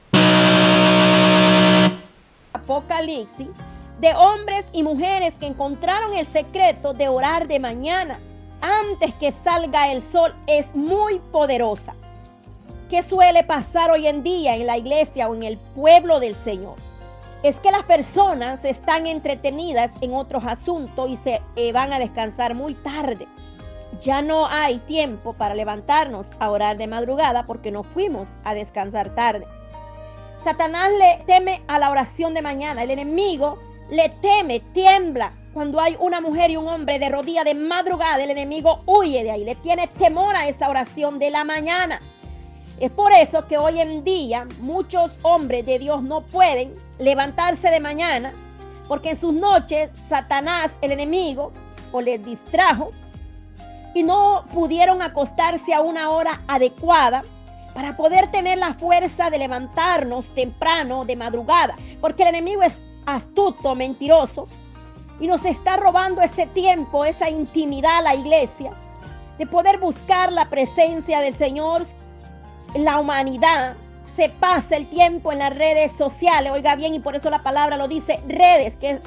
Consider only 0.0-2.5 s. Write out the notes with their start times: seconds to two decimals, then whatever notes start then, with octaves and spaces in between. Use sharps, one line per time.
0.14 F#3 D#4